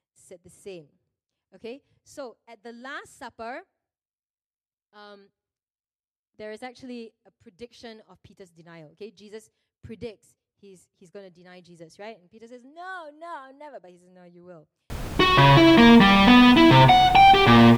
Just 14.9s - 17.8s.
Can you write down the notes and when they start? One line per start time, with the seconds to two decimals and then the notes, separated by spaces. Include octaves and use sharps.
15.20 F#4
15.37 C#3
15.57 E4
15.78 A#3
16.01 G3
16.27 B3
16.57 E4
16.71 C3
16.89 F#5
17.15 G5
17.34 G4
17.47 A#2